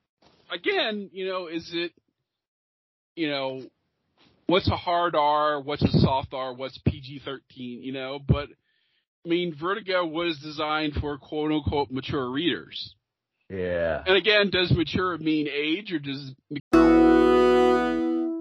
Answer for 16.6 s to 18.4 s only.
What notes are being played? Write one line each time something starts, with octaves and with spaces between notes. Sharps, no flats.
A#1 B3 E4 F#4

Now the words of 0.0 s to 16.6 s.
again, you know, is it, you know, what's a hard R, what's a soft R, what's PG-13, you know, but, I mean, Vertigo was designed for quote unquote mature readers. Yeah. And again, does mature mean age or does